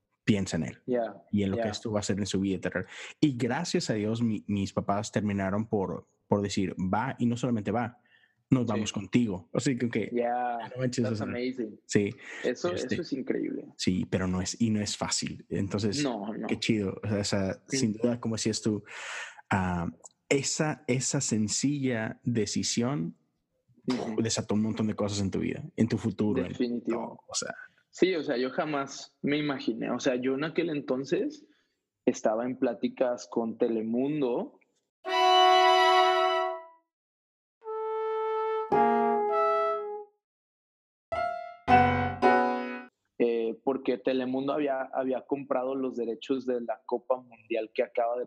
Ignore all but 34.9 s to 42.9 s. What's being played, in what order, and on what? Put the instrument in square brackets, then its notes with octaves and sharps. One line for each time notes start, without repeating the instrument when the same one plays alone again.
[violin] E4 B5 [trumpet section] F#4 [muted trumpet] E5
[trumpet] A4
[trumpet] A#3 [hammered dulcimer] G#4
[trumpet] E5
[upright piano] E5 F5
F#1 B3 G4 F#5 E7
B3 C#4 E4 F#4 G#4 C#5